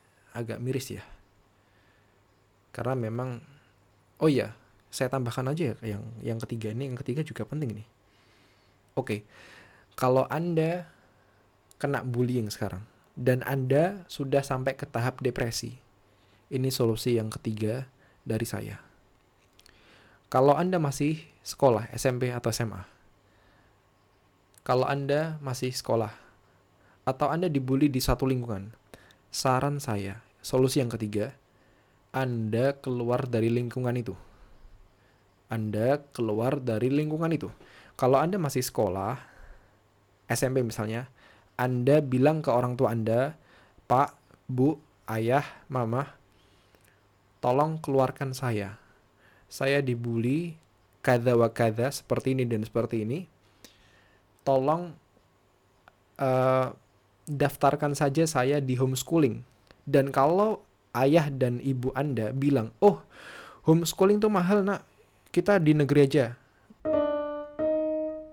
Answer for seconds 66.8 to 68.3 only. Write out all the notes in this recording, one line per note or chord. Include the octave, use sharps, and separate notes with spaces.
D#4
D4
D#4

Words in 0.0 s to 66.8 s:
agak miris ya karena memang Oh iya, saya tambahkan aja ya yang yang ketiga ini, yang ketiga juga penting nih. Oke, kalau Anda kena bullying sekarang dan Anda sudah sampai ke tahap depresi, ini solusi yang ketiga dari saya. Kalau Anda masih sekolah, SMP atau SMA, kalau Anda masih sekolah atau Anda dibully di satu lingkungan, saran saya, solusi yang ketiga, anda keluar dari lingkungan itu. Anda keluar dari lingkungan itu. Kalau Anda masih sekolah, SMP misalnya, Anda bilang ke orang tua Anda, Pak, Bu, Ayah, Mama, tolong keluarkan saya. Saya dibully, kada wa kada, seperti ini dan seperti ini. Tolong uh, daftarkan saja saya di homeschooling. Dan kalau ayah dan ibu Anda bilang, "Oh, homeschooling tuh mahal, Nak. Kita di negeri aja."